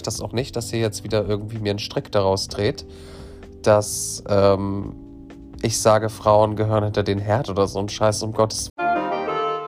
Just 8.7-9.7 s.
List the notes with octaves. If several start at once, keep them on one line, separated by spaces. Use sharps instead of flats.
D#2 D4 F4
G3 C4 D#4
D#2 D#4 G4
D#3 F4 A4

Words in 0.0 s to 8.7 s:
ich das auch nicht, dass ihr jetzt wieder irgendwie mir einen Strick daraus dreht, dass ähm, ich sage, Frauen gehören hinter den Herd oder so ein Scheiß, um Gottes